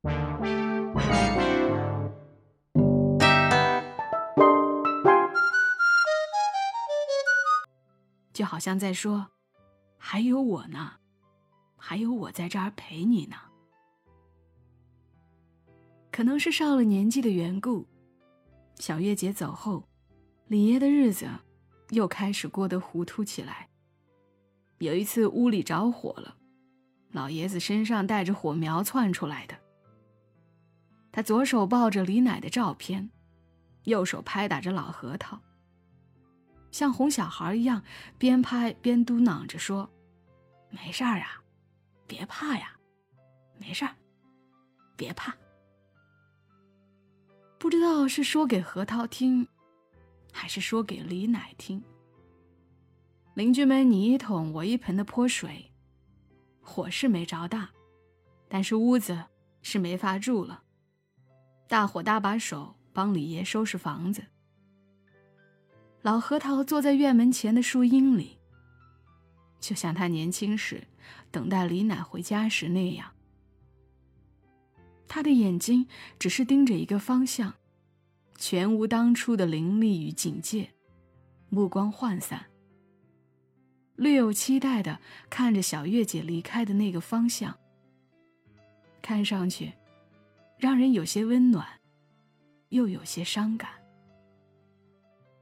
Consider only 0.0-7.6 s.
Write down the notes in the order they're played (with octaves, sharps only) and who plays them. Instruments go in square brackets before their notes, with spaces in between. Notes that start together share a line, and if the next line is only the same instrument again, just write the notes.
[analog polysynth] D#2 D3
A3 G4
A1 D#2 C#3 F3 G#3 B5
A#1 A2 G3 D#4 F5 C#7
C4 D4 E4 F#4 C5
G#2 D3
[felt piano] G1 G3
[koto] D#4 G4 E5
B3
[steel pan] A5
E5
D4 G4 A4 A#4 D#5 C6
E6
F4 G4 F5 G5 G#5 C6
[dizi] F6
F#6
F6
D#5
G#5
G5
A#5
D5
C#5
F#6
D#6